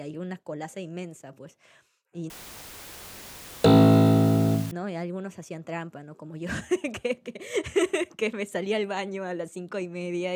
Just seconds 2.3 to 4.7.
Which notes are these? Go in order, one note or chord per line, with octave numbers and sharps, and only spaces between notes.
A1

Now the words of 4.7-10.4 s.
no, y algunos hacían trampa, ¿no? Como yo, que, que, que me salía al baño a las cinco y media